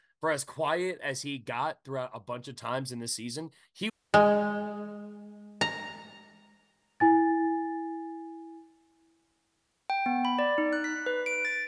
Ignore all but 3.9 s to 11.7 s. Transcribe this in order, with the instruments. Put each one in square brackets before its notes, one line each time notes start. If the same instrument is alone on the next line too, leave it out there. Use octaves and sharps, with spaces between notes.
[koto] G#3
A#5
[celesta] E4 G#5 A6
[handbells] G5
B3
B5
D5
D#4
F#6
B6
B4
D7
A6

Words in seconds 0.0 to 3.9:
for as quiet as he got throughout a bunch of times in this season, he